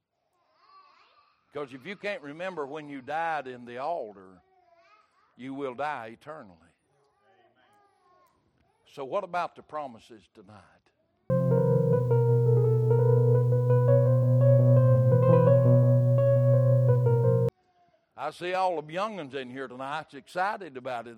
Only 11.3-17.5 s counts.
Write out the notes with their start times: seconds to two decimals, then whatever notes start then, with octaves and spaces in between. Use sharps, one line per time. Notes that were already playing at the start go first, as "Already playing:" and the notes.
Already playing: C3 F3 C5
11.40 C3
11.51 A#4
11.58 D#3 B4
11.76 D#3
11.93 B2 B4
12.11 B2 A#4
12.29 B2
12.46 B2 A4
12.57 G#4
12.64 B2 A4
12.82 B2
12.91 A#4
12.99 B2 B4
13.17 B2
13.35 B2 B4
13.52 B2 B4
13.69 B2 B4
13.88 B2 C#5
14.06 B2 C5
14.23 B2
14.40 B2 C#5
14.59 B2
14.76 A2 C5
14.95 A2
15.11 E3 B4
15.22 C5
15.29 E3 B4
15.47 B2 C#5
15.65 B2
15.83 B2
16.00 B2
16.18 B2 C#5
16.36 B2
16.53 B2 C5
16.71 B2
16.89 A2 B4
17.06 A2 A#4
17.23 F3 C5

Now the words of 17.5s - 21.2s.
I see all the young'uns in here tonight excited about it.